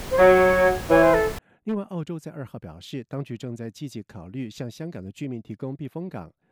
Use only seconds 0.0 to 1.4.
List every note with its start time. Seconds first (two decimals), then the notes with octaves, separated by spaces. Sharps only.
0.11 C5
0.18 F#3 C#5
0.90 E3 C#5
1.03 C5
1.14 A4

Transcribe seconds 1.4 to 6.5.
另外，澳洲在二号表示，当局正在积极考虑向香港的居民提供避风港。